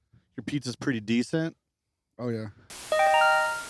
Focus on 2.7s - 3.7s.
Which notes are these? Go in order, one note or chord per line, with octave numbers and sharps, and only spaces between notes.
D#5
G5
D#5
A#5
F6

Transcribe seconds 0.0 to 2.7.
your pizza's pretty decent. Oh yeah.